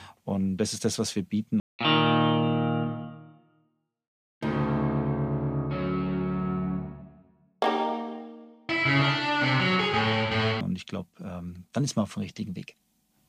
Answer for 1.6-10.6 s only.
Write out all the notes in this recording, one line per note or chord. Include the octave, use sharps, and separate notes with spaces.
A#2 D#3
D2 C#3 D#4
F#3 C#4
A#3 D#4 G4
E4
C#3
D4
C3
F#3
G#4
A2
A2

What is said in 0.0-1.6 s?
Und das ist das, was wir bieten.